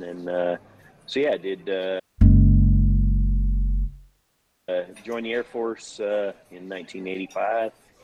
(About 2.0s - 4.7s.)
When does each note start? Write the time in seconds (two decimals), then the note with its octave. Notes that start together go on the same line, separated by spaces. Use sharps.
2.21 F#1 G#3